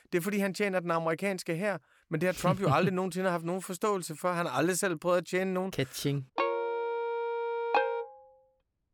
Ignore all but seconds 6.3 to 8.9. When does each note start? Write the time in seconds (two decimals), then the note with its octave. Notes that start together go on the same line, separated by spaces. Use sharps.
6.38 F4 A#4 C#5
7.74 C5 G#5